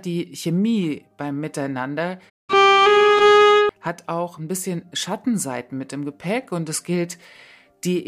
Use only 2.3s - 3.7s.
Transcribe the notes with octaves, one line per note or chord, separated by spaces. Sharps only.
G4
G#4
G#4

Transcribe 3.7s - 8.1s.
hat auch ein bisschen Schattenseiten mit im Gepäck und es gilt, die